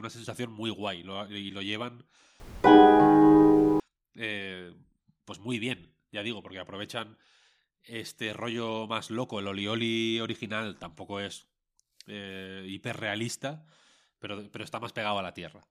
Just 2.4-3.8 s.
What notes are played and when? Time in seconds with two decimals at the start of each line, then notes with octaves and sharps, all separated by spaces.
2.64 G3 G#3 D#4 B4 F#5 G#5
2.99 D#3